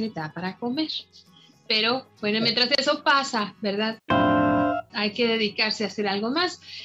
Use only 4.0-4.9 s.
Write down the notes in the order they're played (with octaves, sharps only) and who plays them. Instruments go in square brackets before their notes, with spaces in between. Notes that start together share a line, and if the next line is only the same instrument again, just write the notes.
[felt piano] B1 F2 A2 [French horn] D4 [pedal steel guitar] C5 [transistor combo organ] E5 F5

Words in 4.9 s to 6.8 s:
Hay que dedicarse a hacer algo más.